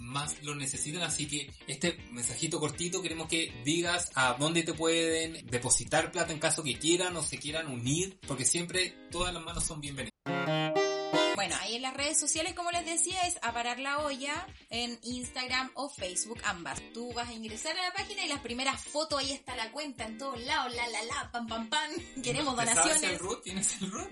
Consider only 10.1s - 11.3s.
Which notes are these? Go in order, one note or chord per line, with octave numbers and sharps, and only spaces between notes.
C#3 F3
D#3
G4
D#4 F4 B4